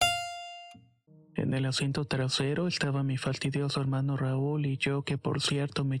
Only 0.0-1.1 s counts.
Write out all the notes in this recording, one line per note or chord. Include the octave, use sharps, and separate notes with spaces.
F5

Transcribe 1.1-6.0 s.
En el asiento trasero estaba mi fastidioso hermano Raúl y yo que por cierto me